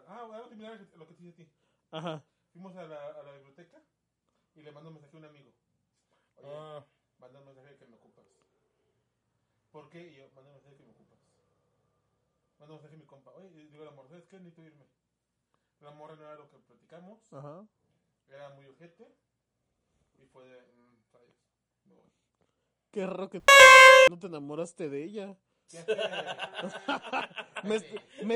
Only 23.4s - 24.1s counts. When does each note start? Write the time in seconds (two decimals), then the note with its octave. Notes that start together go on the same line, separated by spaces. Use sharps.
23.48 C#5
23.60 C5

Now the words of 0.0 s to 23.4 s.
ah, algo similar a lo que te dije a ti. Ajá. Fuimos a la, a la biblioteca y le mando un mensaje a un amigo. Oye, Ah, manda un mensaje que me ocupas. ¿Por qué? Y yo, manda un mensaje que me ocupas. Manda un mensaje a mi compa. Oye, digo, la morra, ¿sabes qué? Necesito irme. La morra no era lo que platicamos. Ajá. Era muy ojete. Y fue de, mm, rayos, me voy. Qué raro que